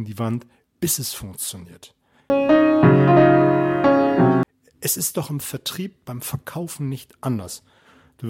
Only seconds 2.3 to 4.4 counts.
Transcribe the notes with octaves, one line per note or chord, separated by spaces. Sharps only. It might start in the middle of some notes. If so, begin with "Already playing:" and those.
Already playing: C#4
D#4
C#3 F#3
F4
D#4
C#4
C3 F#3